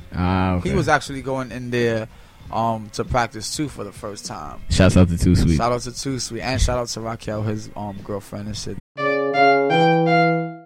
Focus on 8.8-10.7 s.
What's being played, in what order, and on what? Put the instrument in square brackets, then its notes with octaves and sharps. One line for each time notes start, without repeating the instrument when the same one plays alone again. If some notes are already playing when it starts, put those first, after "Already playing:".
[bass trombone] C#3 [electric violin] D5
[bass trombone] C#3 [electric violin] F5
[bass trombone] E3 [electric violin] G5
[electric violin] F5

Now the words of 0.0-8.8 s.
Ah, okay. He was actually going in there um to practice too for the first time. Shouts out to Too Sweet. Shout out to Too Sweet and shout out to Raquel, his um girlfriend and shit.